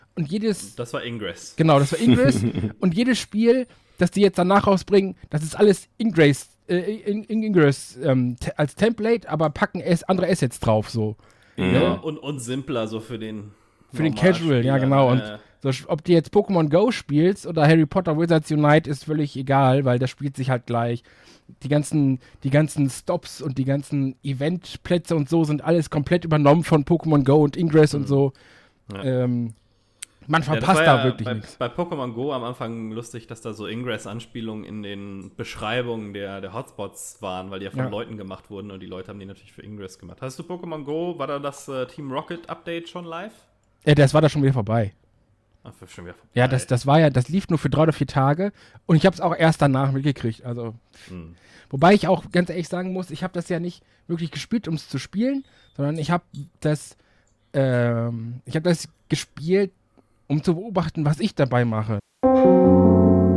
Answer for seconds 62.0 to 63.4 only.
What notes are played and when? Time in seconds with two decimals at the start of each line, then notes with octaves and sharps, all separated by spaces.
62.23 C4
62.44 F#3
62.64 F#2
62.85 A3
63.06 A3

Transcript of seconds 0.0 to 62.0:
Und jedes, Das war Ingress. genau, das war Ingress. und jedes Spiel, das die jetzt danach rausbringen, das ist alles Ingress, äh, in, in Ingress ähm, als Template, aber packen es andere Assets drauf so. Ja. Und, und simpler so für den Für den Casual, ja Normalspieler, genau. Und äh, so, ob du jetzt Pokémon Go spielst oder Harry Potter Wizards Unite ist völlig egal, weil das spielt sich halt gleich. Die ganzen, die ganzen Stops und die ganzen Eventplätze und so sind alles komplett übernommen von Pokémon Go und Ingress und so. Mhm. Ja. Ähm, man ja, verpasst war da ja wirklich bei, nichts. Bei Pokémon Go am Anfang lustig, dass da so Ingress-Anspielungen in den Beschreibungen der, der Hotspots waren, weil die ja von Ja. Leuten gemacht wurden und die Leute haben die natürlich für Ingress gemacht. Hast du Pokémon Go, war da das äh, Team Rocket Update schon live? Ja, das war da schon wieder vorbei. Ach. Ja, das, das war ja, das lief nur für drei oder vier Tage und ich habe es auch erst danach mitgekriegt. Also, Hm. wobei ich auch ganz ehrlich sagen muss, ich habe das ja nicht wirklich gespielt, um es zu spielen, sondern ich habe das, ähm, ich habe das gespielt, um zu beobachten, was ich dabei mache.